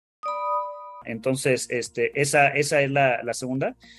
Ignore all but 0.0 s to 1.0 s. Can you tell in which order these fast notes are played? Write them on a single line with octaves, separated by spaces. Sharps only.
D#6 D5 B5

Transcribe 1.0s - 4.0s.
Entonces, este, esa, esa es la, la, segunda.